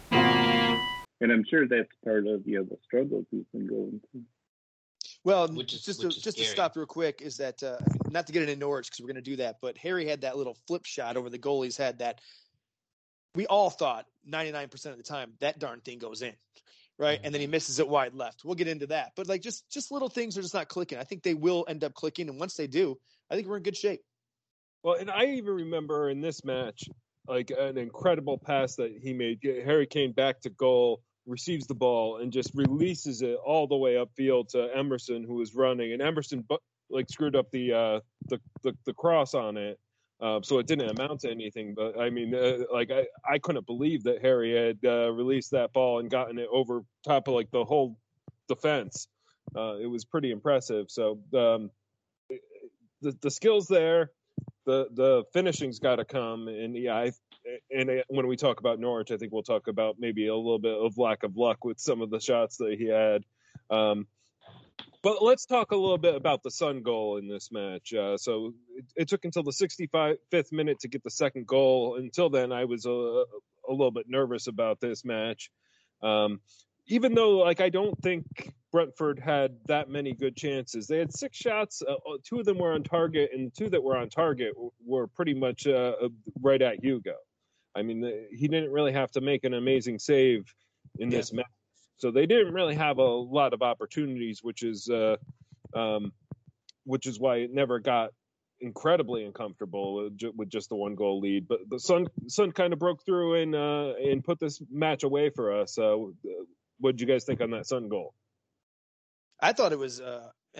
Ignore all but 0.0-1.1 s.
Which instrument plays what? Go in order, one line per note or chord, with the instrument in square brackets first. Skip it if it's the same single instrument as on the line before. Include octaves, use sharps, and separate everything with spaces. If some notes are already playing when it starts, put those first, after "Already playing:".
[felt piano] G#1 B2 F4 [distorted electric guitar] A#3 [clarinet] B5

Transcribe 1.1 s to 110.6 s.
and I'm sure that's part of you know the struggles he's been going through. Well, which is, just to, just to stop real quick is that uh, not to get into Norwich because we're going to do that, but Harry had that little flip shot over the goalie's head that we all thought 99% of the time that darn thing goes in, right? And then he mm-hmm. misses it wide left. We'll get into that, but like just just little things are just not clicking. I think they will end up clicking, and once they do, I think we're in good shape. Well, and I even remember in this match, like an incredible pass that he made. Harry Kane back to goal, receives the ball, and just releases it all the way upfield to Emerson, who was running, and Emerson like screwed up the uh, the, the, the cross on it. Uh, so it didn't amount to anything, but I mean, uh, like I, I couldn't believe that Harry had uh, released that ball and gotten it over top of like the whole defense. Uh, it was pretty impressive. So um, the the skills there, the the finishing's got to come, and yeah, I, and when we talk about Norwich, I think we'll talk about maybe a little bit of lack of luck with some of the shots that he had. Um, but let's talk a little bit about the Son goal in this match. Uh, so it, it, took until the 65th minute to get the second goal. Until then, I was a, a little bit nervous about this match. Um, even though like I don't think Brentford had that many good chances. They had six shots. Uh, uh two of them were on target, and two that were on target were pretty much uh, uh right at Hugo. I mean, the, he didn't really have to make an amazing save in yeah. this match, so they didn't really have a lot of opportunities, which is uh, um, which is why it never got incredibly uncomfortable with just the one goal lead. But the Son Son kind of broke through and uh, and put this match away for us. Uh, what did you guys think on that Son goal? I thought it was, uh,